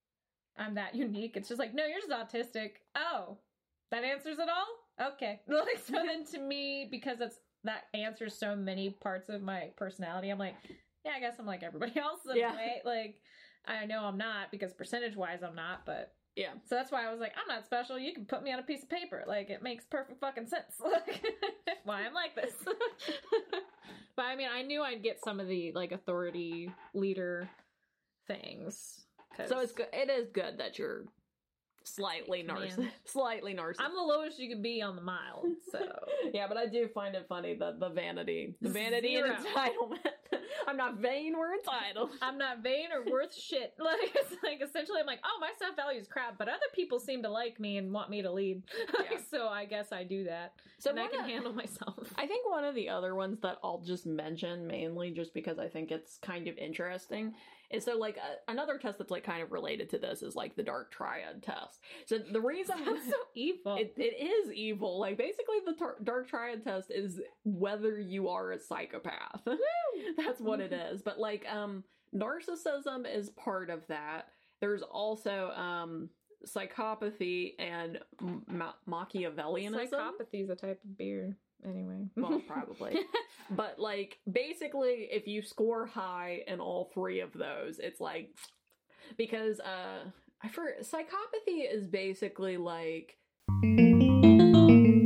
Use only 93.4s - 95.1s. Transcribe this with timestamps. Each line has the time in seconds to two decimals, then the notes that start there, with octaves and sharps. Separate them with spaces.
93.49 G2
93.63 A3
93.78 F3 A#3
93.93 G2
94.01 C4
94.09 G2
94.23 A3 E4
94.39 E3 F4
94.53 A2 E4
94.69 A2 A#3
94.85 A3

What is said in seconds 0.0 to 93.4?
I'm that unique. It's just like, no, you're just autistic. Oh, that answers it all? Okay. Like so then to me, because it's that answers so many parts of my personality, I'm like, yeah, I guess I'm like everybody else in Yeah. way. Like I know I'm not because percentage wise I'm not, but Yeah. so that's why I was like, I'm not special. You can put me on a piece of paper. Like, it makes perfect fucking sense. Like, why I'm like this. but I mean, I knew I'd get some of the like authority leader things. 'cause So it's good. It is good that you're slightly narciss, slightly narcissistic. I'm the lowest you could be on the mild. So yeah, but I do find it funny that the vanity, the vanity Zero. and entitlement. I'm not vain. We're entitled. I'm not vain or worth shit. Like, it's like essentially, I'm like, oh, my self value is crap, but other people seem to like me and want me to lead. Yeah. so I guess I do that. So and I can of- handle myself. I think one of the other ones that I'll just mention mainly just because I think it's kind of interesting is so like a, another test that's like kind of related to this is like the dark triad test. So the reason That's so evil. it, it is evil. Like basically, the tar- dark triad test is whether you are a psychopath. That's what it is. But like, um, narcissism is part of that. There's also um psychopathy and ma- Machiavellianism. Psychopathy is a type of beer, anyway. Well, probably. but like, basically, if you score high in all three of those, it's like because uh, I for psychopathy is basically like